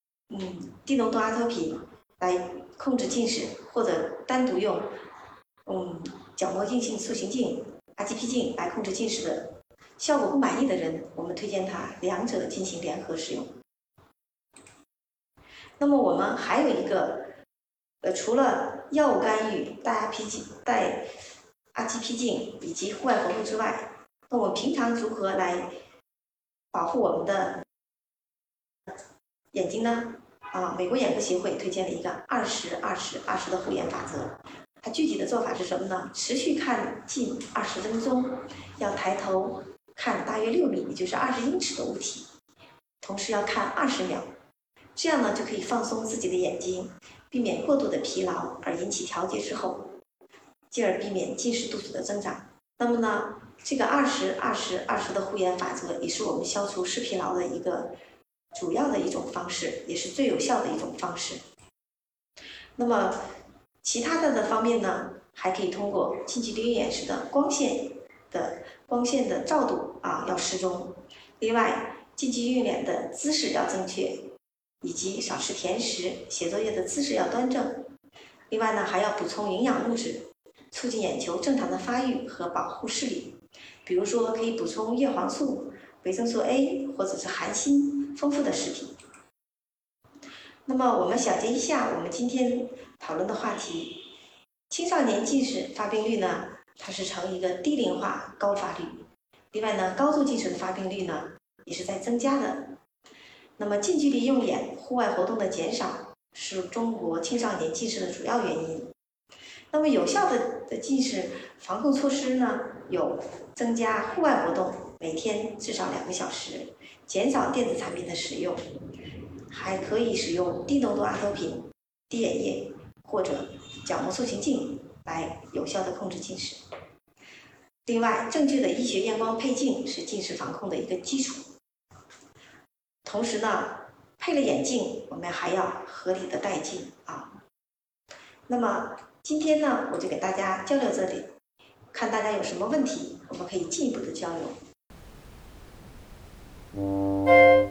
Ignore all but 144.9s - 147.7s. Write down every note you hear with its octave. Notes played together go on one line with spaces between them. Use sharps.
G2
C5 F5